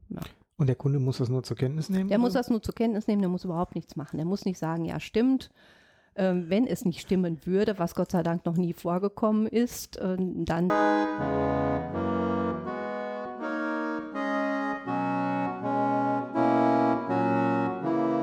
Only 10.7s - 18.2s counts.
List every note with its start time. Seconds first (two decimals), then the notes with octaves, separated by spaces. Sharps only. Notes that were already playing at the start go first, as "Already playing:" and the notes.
Already playing: G#3 D#4 G#4 B4
11.18 E2 C#3 G#3 B3
11.91 F#2 E3 A#3
12.66 G#3 B3 F#4
13.39 A#3 D#4 A#4 C#5
14.13 G#3 C#4 G#4 D#5
14.87 B2 F#3 C#4 F#4
15.61 B2 G#3 C#4
16.34 B2 A#3 C#4 E4
17.08 A#2 F#3 C#4 F#4
17.81 C#3 E3 A#3 E4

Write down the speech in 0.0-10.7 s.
Ja. Und der Kunde muss das nur zur Kenntnis nehmen? Der oder? muss das nur zur Kenntnis nehmen, der muss überhaupt nichts machen. Der muss nicht sagen, ja, stimmt, wenn es nicht stimmen würde, was Gott sei Dank noch nie vorgekommen ist, äh, dann